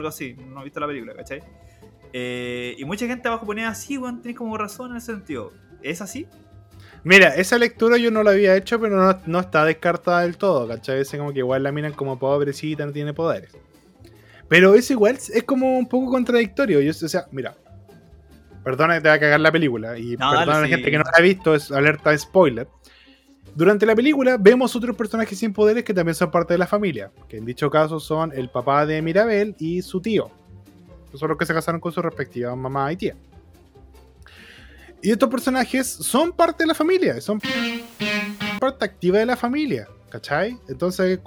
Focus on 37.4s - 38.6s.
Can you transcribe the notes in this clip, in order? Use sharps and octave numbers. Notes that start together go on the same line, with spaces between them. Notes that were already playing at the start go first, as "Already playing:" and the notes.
C4
A#3
G#3
G#3